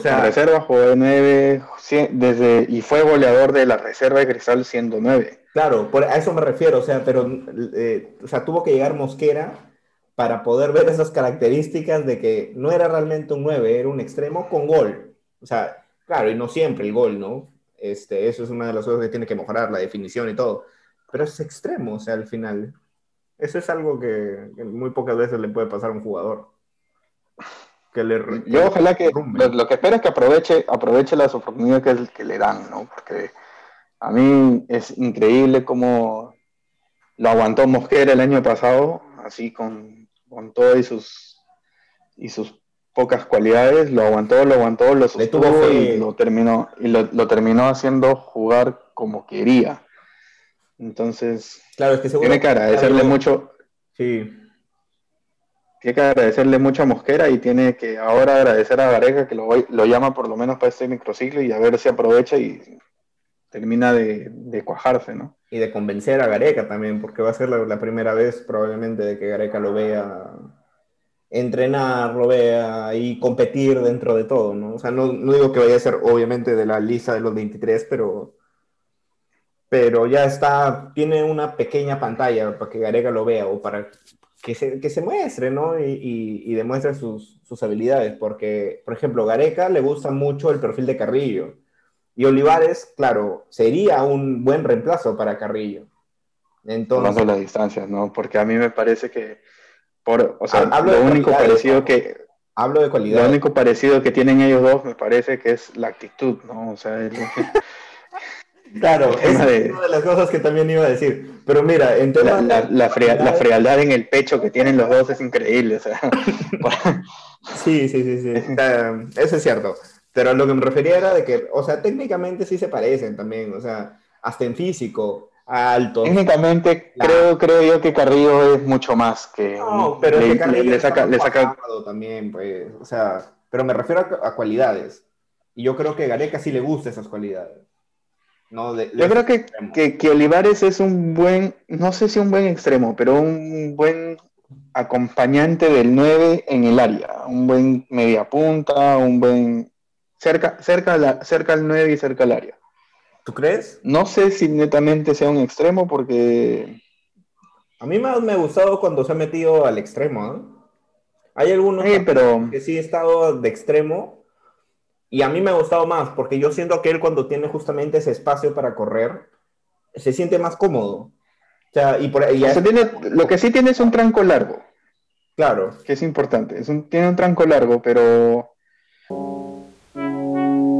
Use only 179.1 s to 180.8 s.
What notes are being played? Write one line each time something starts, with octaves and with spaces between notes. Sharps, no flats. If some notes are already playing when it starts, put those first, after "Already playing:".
Already playing: F#2 C#3 G3
C#3 F#3 C#4 E4
F#4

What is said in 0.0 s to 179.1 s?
o sea... En la reserva jugó de nueve desde, y fue goleador de la reserva de Cristal siendo nueve. Claro, por, a eso me refiero, o sea, pero eh, o sea, tuvo que llegar Mosquera para poder ver esas características de que no era realmente un 9, era un extremo con gol. O sea, claro, y no siempre el gol, ¿no? Este, eso es una de las cosas que tiene que mejorar, la definición y todo. Pero es extremo, o sea, al final. Eso es algo que, muy pocas veces le puede pasar a un jugador. Que le, Yo ojalá que lo, que espero es que aproveche, aproveche las oportunidades que, que le dan, ¿no? Porque a mí es increíble cómo lo aguantó Mosquera el año pasado, así con con todo y sus, y sus pocas cualidades, lo aguantó, lo aguantó, lo sostuvo y lo terminó, y lo, terminó haciendo jugar como quería. Entonces, claro, es que tiene que agradecerle mucho. Sí. Tiene que agradecerle mucho a Mosquera y tiene que ahora agradecer a Gareca que lo, lo llama por lo menos para este microciclo y a ver si aprovecha y termina de, cuajarse, ¿no? Y de convencer a Gareca también, porque va a ser la, primera vez probablemente de que Gareca lo vea entrenar, lo vea y competir dentro de todo, ¿no? O sea, no, no digo que vaya a ser obviamente de la lista de los 23, pero pero ya está, tiene una pequeña pantalla para que Gareca lo vea o para que se, que se muestre, ¿no? Y, y, demuestre sus, sus, habilidades, porque, por ejemplo, Gareca le gusta mucho el perfil de Carrillo. Y Olivares, claro, sería un buen reemplazo para Carrillo. Entonces, de la distancia, ¿no? Porque a mí me parece que, por, o sea, hablo lo único parecido que... Hablo de calidad. Lo único parecido que tienen ellos dos me parece que es la actitud, ¿no? O sea, Claro, es una de las cosas que también iba a decir. Pero mira, en la, la, frialdad en el pecho que tienen los dos es increíble. O sea. sí, sí, sí, sí. eso es cierto. Pero lo que me refería era de que, o sea, técnicamente sí se parecen también, o sea, hasta en físico, alto. Técnicamente creo, creo yo que Carrillo es mucho más que... No, pero le, Carrillo le saca, le saca... también, pues, o sea, pero me refiero a, a cualidades. Y yo creo que Gareca sí le gusta esas cualidades. Yo creo que, que, Olivares es un buen, no sé si un buen extremo, pero un buen acompañante del 9 en el área, un buen media punta, un buen cerca, cerca, la, cerca al 9 y cerca al área. ¿Tú crees? No sé si netamente sea un extremo porque... A mí más me ha gustado cuando se ha metido al extremo. ¿eh? Hay algunos pero... que sí he estado de extremo y a mí me ha gustado más, porque yo siento que él cuando tiene justamente ese espacio para correr, se siente más cómodo. O sea, y por ahí... tiene, lo que sí tiene es un tranco largo. Claro. Que es importante. Es un, tiene un tranco largo, pero...